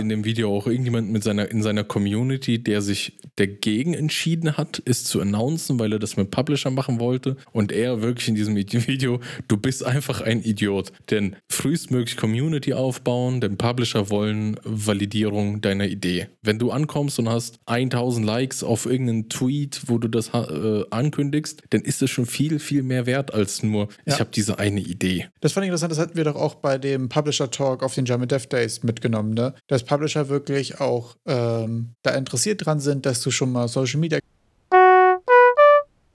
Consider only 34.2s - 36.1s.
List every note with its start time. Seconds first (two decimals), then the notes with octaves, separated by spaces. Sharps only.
34.72 F#4
35.29 B4
35.58 D5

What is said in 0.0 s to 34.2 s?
in dem Video auch irgendjemand mit seiner, in seiner Community, der sich dagegen entschieden hat, es zu announcen, weil er das mit Publisher machen wollte. Und er wirklich in diesem Video, du bist einfach ein Idiot. Denn frühestmöglich Community aufbauen, denn Publisher wollen Validierung deiner Idee. Wenn du ankommst und hast 1000 Likes auf irgendeinen Tweet, wo du das äh, ankündigst, dann ist es schon viel, viel mehr wert als nur, ja. ich habe diese eine Idee. Das fand ich interessant, das hatten wir doch auch bei dem Publisher Talk auf den German Dev Days mitgenommen, ne? Dass Publisher wirklich auch ähm, da interessiert dran sind, dass du schon mal Social Media